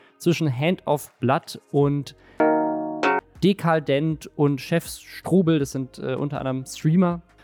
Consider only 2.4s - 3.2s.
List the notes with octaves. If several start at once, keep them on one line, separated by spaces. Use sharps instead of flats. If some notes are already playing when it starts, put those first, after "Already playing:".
Already playing: D#3 F#3 A#3
C#3 F#3